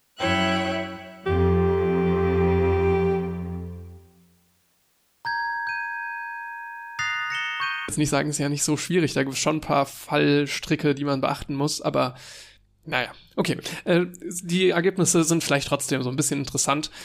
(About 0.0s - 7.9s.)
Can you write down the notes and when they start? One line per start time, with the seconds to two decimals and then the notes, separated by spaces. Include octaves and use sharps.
0.18 F#2 E4 C#5 E5 G5 F#6
1.26 F2 G4
5.25 A#5 G6 G#6
5.67 G6 D#7
6.99 D#6 F#6 A6 A#6 C7 F7
7.30 A#6 C#7 E7 G7
7.60 C#6 G6 D#7